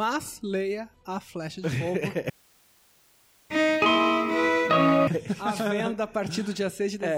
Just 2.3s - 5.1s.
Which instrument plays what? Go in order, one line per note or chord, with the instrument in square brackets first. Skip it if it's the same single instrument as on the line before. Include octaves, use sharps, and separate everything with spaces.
[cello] D#4
[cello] A#3 E4 [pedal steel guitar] G#4 C6
[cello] E4 B4
[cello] E3 C#4 [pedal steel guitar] C#5 D#5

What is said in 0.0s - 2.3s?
Mas leia a Flecha de Fogo,